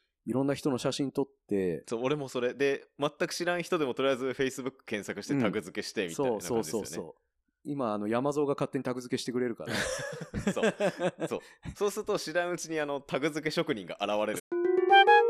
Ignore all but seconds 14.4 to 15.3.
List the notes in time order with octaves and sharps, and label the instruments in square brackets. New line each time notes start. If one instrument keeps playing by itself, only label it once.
[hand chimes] F4
F#4
G4
[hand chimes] G#4 [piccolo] G5
[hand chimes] A#4 [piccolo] G#5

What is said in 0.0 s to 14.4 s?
いろんな人の写真撮って、そう、俺もそれ。で、全く知らん人でもとりあえず Facebook 検索してタグ付けしてみたいなそう感じですよね。そうそうそう。今、あの、山蔵が勝手にタグ付けしてくれるから。そう。そう。そうすると知らんうちにあの、タグ付け職人が現れるんで。